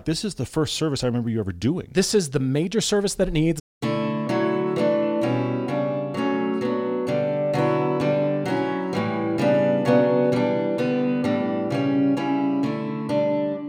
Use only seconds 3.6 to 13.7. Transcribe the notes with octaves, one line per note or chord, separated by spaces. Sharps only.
D3 A3 E4
D3 F#3 A3 E4
E3 A3 D4
B2 G3 C#4 E4
C#3 G3 D4
F#3 A3 C#4
F#3 B3 D4
D3 G3 D4
D3 F#3 B3 E4
D3 G3 D4
F#3 C#4 E4
A2 E3 G3
C#3 G3 B3 D4
C#3 F#3 B3 D4
E3 G3 D4
D3 G3 B3
A2 E3 G3 D4
C#3 G3 C#4
C#3 G3 C#4 E4
D3 A3 E4
D3 G3 D4